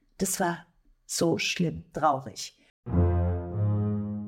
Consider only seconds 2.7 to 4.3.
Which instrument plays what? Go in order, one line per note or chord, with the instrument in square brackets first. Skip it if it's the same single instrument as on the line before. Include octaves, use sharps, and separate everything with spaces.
[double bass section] F2
G#2